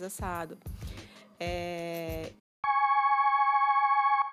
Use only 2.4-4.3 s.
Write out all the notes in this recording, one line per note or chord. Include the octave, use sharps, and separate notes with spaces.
G#5 C#6